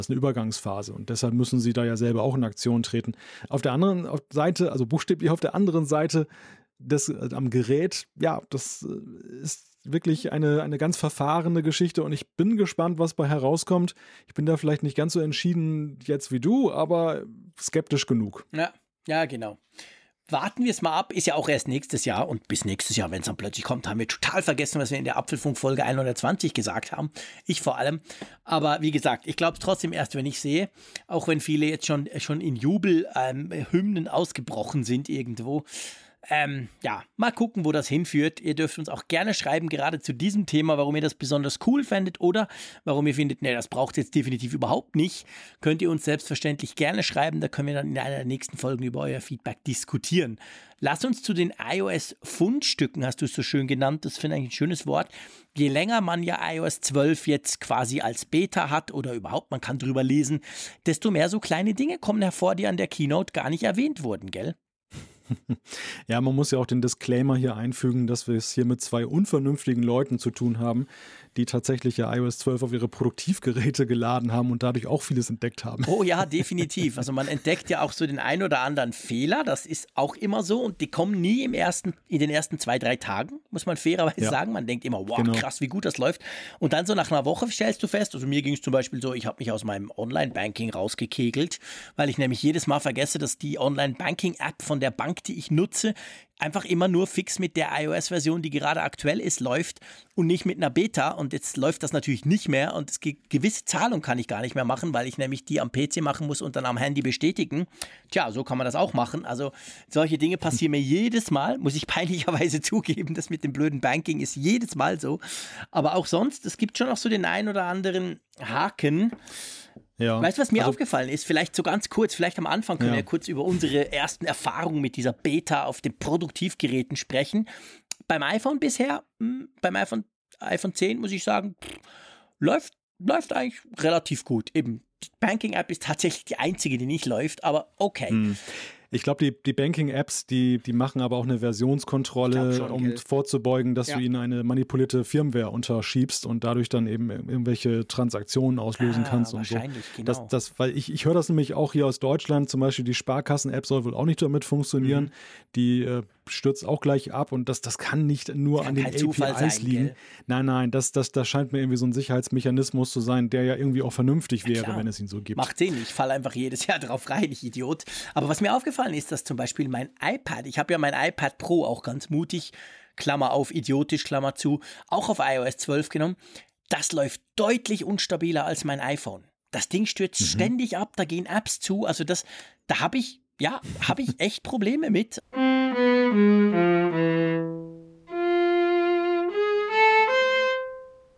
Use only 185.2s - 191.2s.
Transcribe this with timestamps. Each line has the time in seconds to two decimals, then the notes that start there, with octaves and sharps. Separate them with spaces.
185.35 C4
185.74 B3
186.14 G#3
186.54 F3
186.94 E3
188.12 F4
189.31 G#4
189.71 A4
190.10 C5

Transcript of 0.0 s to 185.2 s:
Das ist eine Übergangsphase und deshalb müssen sie da ja selber auch in Aktion treten. Auf der anderen Seite, also buchstäblich auf der anderen Seite des, äh, am Gerät, ja, das äh, ist wirklich eine, eine ganz verfahrene Geschichte und ich bin gespannt, was bei herauskommt. Ich bin da vielleicht nicht ganz so entschieden jetzt wie du, aber skeptisch genug. Ja, ja, genau warten wir es mal ab, ist ja auch erst nächstes Jahr und bis nächstes Jahr, wenn es dann plötzlich kommt, haben wir total vergessen, was wir in der Apfelfunk-Folge 120 gesagt haben. Ich vor allem. Aber wie gesagt, ich glaube es trotzdem erst, wenn ich sehe, auch wenn viele jetzt schon, schon in Jubelhymnen ähm, ausgebrochen sind irgendwo. Ähm, ja, mal gucken, wo das hinführt. Ihr dürft uns auch gerne schreiben, gerade zu diesem Thema, warum ihr das besonders cool fändet oder warum ihr findet, nee, das braucht jetzt definitiv überhaupt nicht. Könnt ihr uns selbstverständlich gerne schreiben. Da können wir dann in einer der nächsten Folgen über euer Feedback diskutieren. Lass uns zu den iOS-Fundstücken, hast du es so schön genannt. Das finde ich ein schönes Wort. Je länger man ja iOS 12 jetzt quasi als Beta hat oder überhaupt man kann drüber lesen, desto mehr so kleine Dinge kommen hervor, die an der Keynote gar nicht erwähnt wurden, gell? Ja, man muss ja auch den Disclaimer hier einfügen, dass wir es hier mit zwei unvernünftigen Leuten zu tun haben, die tatsächlich ja iOS 12 auf ihre Produktivgeräte geladen haben und dadurch auch vieles entdeckt haben. Oh ja, definitiv. Also man entdeckt ja auch so den ein oder anderen Fehler. Das ist auch immer so und die kommen nie im ersten, in den ersten zwei, drei Tagen, muss man fairerweise ja. sagen. Man denkt immer, wow, genau. krass, wie gut das läuft. Und dann so nach einer Woche stellst du fest, also mir ging es zum Beispiel so, ich habe mich aus meinem Online-Banking rausgekegelt, weil ich nämlich jedes Mal vergesse, dass die Online-Banking-App von der Bank, die ich nutze, einfach immer nur fix mit der iOS-Version, die gerade aktuell ist, läuft und nicht mit einer Beta. Und jetzt läuft das natürlich nicht mehr und es gibt gewisse Zahlung kann ich gar nicht mehr machen, weil ich nämlich die am PC machen muss und dann am Handy bestätigen. Tja, so kann man das auch machen. Also solche Dinge passieren mir jedes Mal, muss ich peinlicherweise zugeben. Das mit dem blöden Banking ist jedes Mal so. Aber auch sonst, es gibt schon noch so den einen oder anderen Haken. Ja. Weißt du, was mir also, aufgefallen ist? Vielleicht so ganz kurz, vielleicht am Anfang können ja. wir kurz über unsere ersten Erfahrungen mit dieser Beta auf den Produktivgeräten sprechen. Beim iPhone bisher, hm, beim iPhone, iPhone 10 muss ich sagen, pff, läuft, läuft eigentlich relativ gut. Eben, die Banking-App ist tatsächlich die einzige, die nicht läuft, aber okay. Hm. Ich glaube, die, die Banking-Apps, die, die machen aber auch eine Versionskontrolle, schon, um gell. vorzubeugen, dass ja. du ihnen eine manipulierte Firmware unterschiebst und dadurch dann eben irgendwelche Transaktionen auslösen ah, kannst und so. Genau. Das, das, weil ich, ich höre das nämlich auch hier aus Deutschland, zum Beispiel die Sparkassen-App soll wohl auch nicht damit funktionieren. Mhm. Die äh, stürzt auch gleich ab und das, das kann nicht nur kann an den APIs sein, liegen. Gell? Nein, nein, das, das, das scheint mir irgendwie so ein Sicherheitsmechanismus zu sein, der ja irgendwie auch vernünftig wäre, ja, wenn es ihn so gibt. Macht Sinn, ich falle einfach jedes Jahr drauf rein, ich Idiot. Aber was mir aufgefallen ist, dass zum Beispiel mein iPad, ich habe ja mein iPad Pro auch ganz mutig, Klammer auf, idiotisch, Klammer zu, auch auf iOS 12 genommen, das läuft deutlich unstabiler als mein iPhone Das Ding stürzt mhm. ständig ab, da gehen Apps zu. Also das, da habe ich ja, habe ich echt Probleme mit.